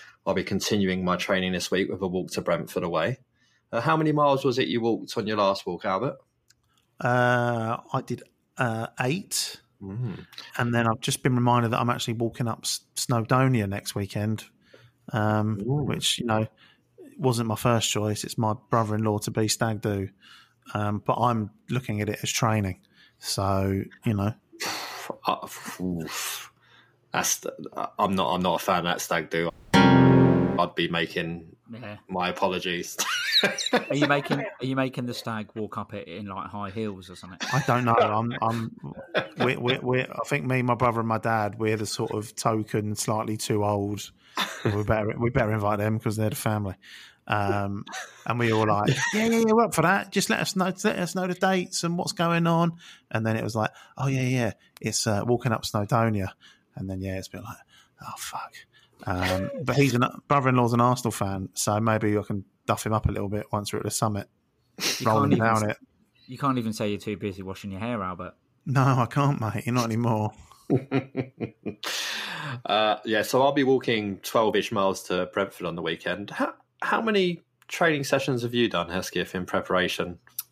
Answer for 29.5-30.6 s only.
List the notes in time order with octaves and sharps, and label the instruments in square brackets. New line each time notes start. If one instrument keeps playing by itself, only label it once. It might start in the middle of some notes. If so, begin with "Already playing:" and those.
[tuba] F2 [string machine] C3 [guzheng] G3 C#4 A#4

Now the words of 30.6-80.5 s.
I'd be making Yeah. my apologies. Are you making Are you making the stag walk up it in like high heels or something? I don't know. I'm. I'm. We're, we're, we're, I think me, my brother, and my dad. We're the sort of token, slightly too old. We better. We better invite them because they're the family. Um, and we all like, yeah, yeah, yeah, we're up for that. Just let us know. Let us know the dates and what's going on. And then it was like, oh yeah, yeah, it's uh, walking up Snowdonia. And then yeah, it's been like, oh fuck. Um, but he's an brother-in-law's an Arsenal fan, so maybe I can duff him up a little bit once we're at the summit, You rolling down it. you can't even say you're too busy washing your hair, Albert. No, I can't, mate. You're not anymore. Uh, yeah, so I'll be walking 12 ish miles to Brentford on the weekend. How, how many training sessions have you done, Hesketh, in preparation?